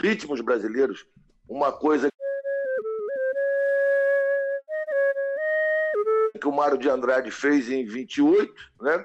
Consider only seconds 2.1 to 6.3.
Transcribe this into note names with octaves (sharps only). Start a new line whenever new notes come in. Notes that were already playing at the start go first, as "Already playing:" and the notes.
C#5
C#5
C5
G#4
A4
G#4
C#5
C5
C#5
D#5
D#5
C#5
C#5
D#5
G#4
A4